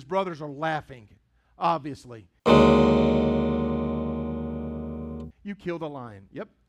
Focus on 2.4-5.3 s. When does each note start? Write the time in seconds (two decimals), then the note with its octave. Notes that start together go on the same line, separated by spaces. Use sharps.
2.46 D#2 D3 F#3 G#3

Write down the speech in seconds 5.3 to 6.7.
You killed a lion. Yep,